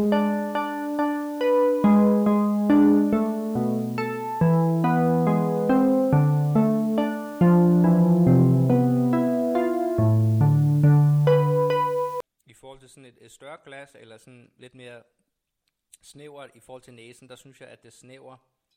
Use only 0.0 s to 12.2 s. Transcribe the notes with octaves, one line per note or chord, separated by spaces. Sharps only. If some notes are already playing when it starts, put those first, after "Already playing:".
Already playing: G#3
D4
D4
D4
B4
G#3
G#3
D4
A3
B2
A4
E3
B3
G#3
C4
D3
A3
D4
F3
E3
C3
B3
E4
F4
A2
D3
D3
B4
B4